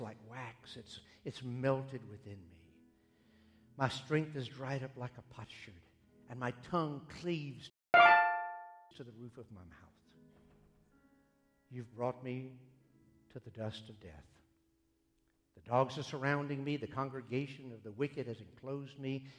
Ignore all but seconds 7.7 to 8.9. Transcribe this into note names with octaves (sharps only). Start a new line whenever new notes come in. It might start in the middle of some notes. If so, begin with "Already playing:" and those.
F5
D6
A5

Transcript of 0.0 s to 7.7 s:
like wax, it's, it's melted within me. My strength is dried up like a potsherd, and my tongue cleaves